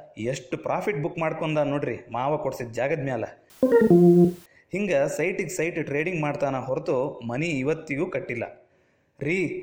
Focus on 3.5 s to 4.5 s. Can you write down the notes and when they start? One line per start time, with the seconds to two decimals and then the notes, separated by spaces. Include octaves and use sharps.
3.63 C4
3.72 A#4
3.81 A3
3.90 F3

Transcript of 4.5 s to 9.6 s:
ಹಿಂಗೆ ಸೈಟಿಗೆ ಸೈಟ್ ಟ್ರೇಡಿಂಗ್ ಮಾಡ್ತಾನ ಹೊರತು ಮನಿ ಇವತ್ತಿಗೂ ಕಟ್ಟಿಲ್ಲ. ರೀ,